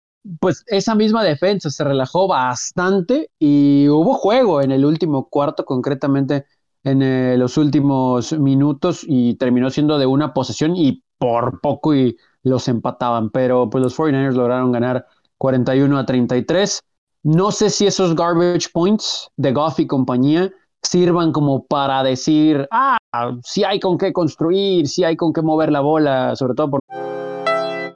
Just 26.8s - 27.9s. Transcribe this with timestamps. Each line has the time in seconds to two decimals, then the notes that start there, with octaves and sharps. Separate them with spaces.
26.91 C#3 F3 G5
27.47 E5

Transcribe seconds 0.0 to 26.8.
pues esa misma defensa se relajó bastante y hubo juego en el último cuarto, concretamente en eh, los últimos minutos y terminó siendo de una posesión y por poco y los empataban, pero pues los 49ers lograron ganar 41 a 33. No sé si esos garbage points de Goff y compañía sirvan como para decir, ah, sí hay con qué construir, sí hay con qué mover la bola, sobre todo por